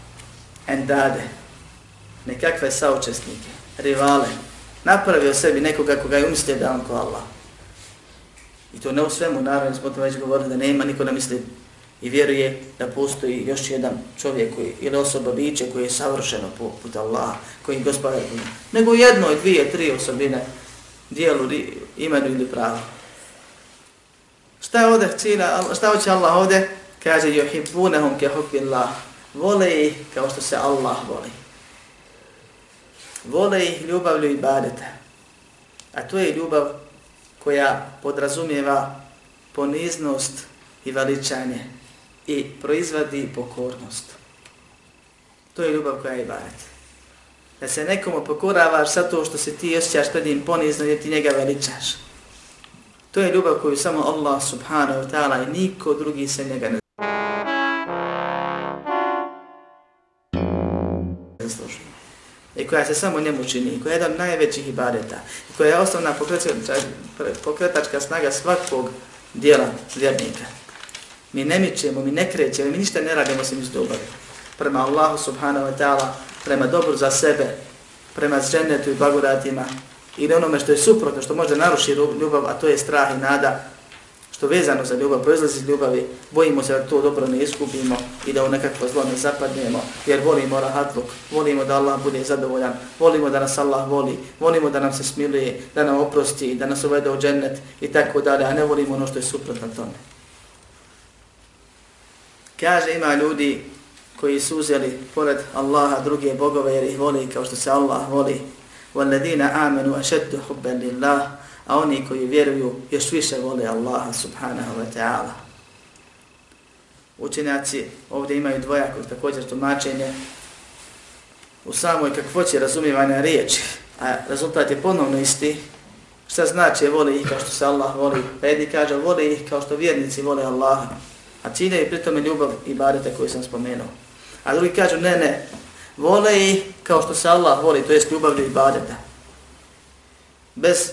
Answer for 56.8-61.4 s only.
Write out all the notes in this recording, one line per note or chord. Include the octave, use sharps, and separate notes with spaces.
C#2 A2 G3 G#3
C#4 E4
C#2 F3
C#4 D4 F4 F#4
A1 F2 F#3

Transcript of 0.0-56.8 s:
endade, nekakve saučesnike, rivale, napravio sebi nekoga koga je umislio da on ko Allah. I to ne u svemu, naravno, smo to već govorili da nema niko ne misli i vjeruje da postoji još jedan čovjek koji, ili osoba biće koji je savršeno poput Allaha, koji je gospodar nego jedno, dvije, tri osobine dijelu imenu ili pravo. Šta je ovdje cilja, šta hoće Allah ovdje? Kaže, yuhibbunahum ke hubbillah. Vole ih kao što se Allah voli. Vole ih ljubavlju i badeta. A to je ljubav koja podrazumijeva poniznost i veličanje i proizvadi pokornost. To je ljubav koja je ibadet. Da se nekomu pokoravaš sa to što se ti osjećaš pred njim ponizno jer ti njega veličaš. To je ljubav koju samo Allah subhanahu wa ta'ala i niko drugi se njega ne